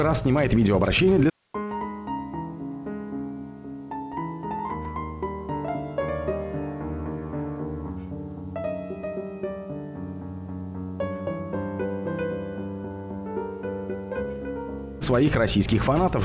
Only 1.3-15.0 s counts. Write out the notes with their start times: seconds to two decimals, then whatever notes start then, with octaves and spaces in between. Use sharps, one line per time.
1.54 G#3 C6
1.71 A#5
1.81 G#3 B5
2.07 C#3 A#5
2.33 E3 A#5
2.60 C#3
2.86 G#3
3.12 C#3
3.38 C#3
3.64 C#3
3.91 C#3 A5
4.12 A#5
4.17 E3 B5
4.43 G#3 A#5
4.51 A5
4.59 A#5
4.65 C6
4.70 D#2 B5
4.85 B5
4.96 D#2 C6
5.22 G3 B5
5.49 D3 A#5
5.65 E5
5.68 F5
5.75 D3
5.98 D#2 C#5
6.08 D5
6.28 G3 D#5
6.54 D3
6.81 D#2
7.06 D#2
7.33 D3
7.59 D#2
7.85 F#2
8.11 D3
8.37 F#2
8.56 E5
8.64 F#2 D#5
8.90 G3
9.03 D#5
9.17 G3
9.43 G3 D5
9.69 D3
9.95 F#2
10.21 F#2
10.48 F#2
10.74 F#2
11.00 G2 C#5
11.27 E3 C#5
11.53 G2 C5
11.79 G3 B4
12.05 E3 C5
12.19 B4
12.31 G2
12.58 G2
12.84 G2
13.10 G2
13.26 A4
13.36 G3 A#4
13.63 G2 B4
13.89 G3 B4
14.12 C5
14.15 C#2 B4
14.41 C#3 B4
14.56 A#4
14.68 C#2